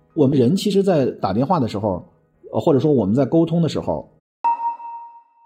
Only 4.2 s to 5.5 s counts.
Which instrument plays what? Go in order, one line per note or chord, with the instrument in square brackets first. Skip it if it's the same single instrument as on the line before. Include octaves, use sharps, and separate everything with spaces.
[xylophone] A#5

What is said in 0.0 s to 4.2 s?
我们人其实，在打电话的时候，呃，或者说我们在沟通的时候。